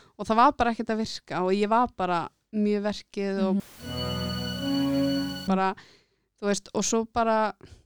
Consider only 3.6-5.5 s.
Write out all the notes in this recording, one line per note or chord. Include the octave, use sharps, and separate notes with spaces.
E2 B2 F#3 B3 F#6
E2 C#3 F#3 C#4
F#6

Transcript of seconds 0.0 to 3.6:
og það var bara ekkert að virka og ég var bara mjög verkið og Mhm.